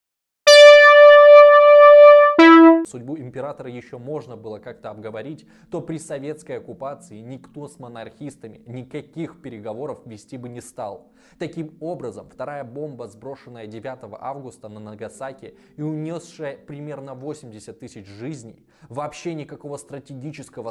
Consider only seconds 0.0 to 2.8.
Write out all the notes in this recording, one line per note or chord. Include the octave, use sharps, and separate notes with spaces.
D5
E4